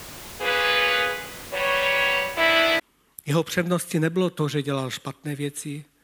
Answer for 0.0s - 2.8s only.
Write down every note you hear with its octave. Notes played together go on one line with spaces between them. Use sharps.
A#3 C#4 F4 G#4 B4
F#3 G3 B4 C#5
D#3 B3 D4 E4